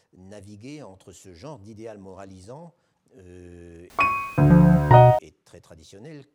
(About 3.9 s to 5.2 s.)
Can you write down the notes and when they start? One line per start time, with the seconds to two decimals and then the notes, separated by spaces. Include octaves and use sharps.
3.99 C#6 D#7
4.38 D2
4.50 F3
4.91 B2 D#5 F#5 A#5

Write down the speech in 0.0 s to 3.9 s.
naviguer entre ce genre d'idéal moralisant euh,